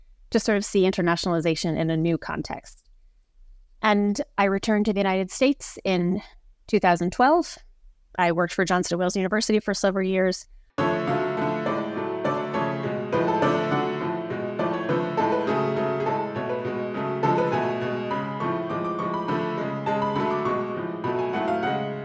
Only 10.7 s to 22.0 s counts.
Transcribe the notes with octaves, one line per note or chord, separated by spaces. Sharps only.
D3 F3 A3 C#5
D3 F#3 A3 F5
D3 F3 A3
A2 G#3 D5
A2 F#3 A3
D3 F#3 A3 D5
C#3 F3 A3 C#5
B2 G#3
A2 F3 G#3 B4
A4
D3 F3 A3 D5
D3 F#3 A3 F#5
A2 F3 A3
B2 G#3
A2 F3 A3 D5
C#5
D3 F3 A3 B4
A2 G#3 A4
B4
C#3 F#3 A3 G#4
C#3 F#3 A3
G#4
A2 G#3 A4
B2 A3 C#5
B4
B2 G#3
C#3 F#3 A3
D3 F3 G#3 A4
B4
B2 A3 G#5
B2 G#3
C#3 G#3 B5
A2 F3 A3 C#6
A2 F3 G#3 D6
D6
A2 F3 G#3 C#6
B5
D3 F3 A3 B5
C#3 G#3
C#3 G#3 A5
B5
D3 F#3 A3 B5
D6
B2 G#3 C#6
A2 F3 G#3
B2 F#3 A3 B5
G#5
A2 F#3 A3 F#5
F5
C#3 G#3 F#5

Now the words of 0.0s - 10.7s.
to sort of see internationalization in a new context. And I returned to the United States in 2012 I worked for Johnson Wales University for several years.